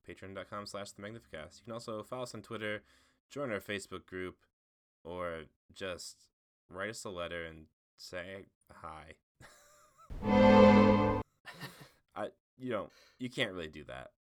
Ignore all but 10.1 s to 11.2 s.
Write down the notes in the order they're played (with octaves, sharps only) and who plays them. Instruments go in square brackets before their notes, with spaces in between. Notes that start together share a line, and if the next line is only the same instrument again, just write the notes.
[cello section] G#2 D4 [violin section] B3 A4 C5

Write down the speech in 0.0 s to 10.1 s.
patreon.com slash the Magnificast. You can also follow us on Twitter, join our Facebook group, or just write us a letter and say hi.